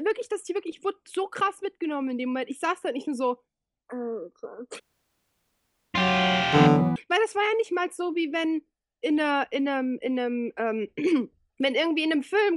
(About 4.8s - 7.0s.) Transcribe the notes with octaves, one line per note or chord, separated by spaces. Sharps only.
F#3 F4 G4
D3 E3 F#3 B3